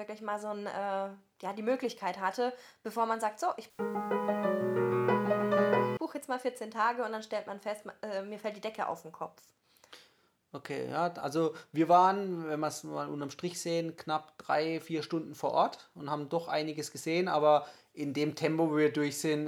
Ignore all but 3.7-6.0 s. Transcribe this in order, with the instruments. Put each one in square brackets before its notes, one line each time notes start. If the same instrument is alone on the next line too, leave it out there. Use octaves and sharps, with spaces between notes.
[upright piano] G#3 A#4
G#3 G#4
G#3 B4
G#3 D#5
F#3 D5
B2
B2 A#4
B2
G#3 B4
G#3
D#5
G#3
D5
G#3
B2 B4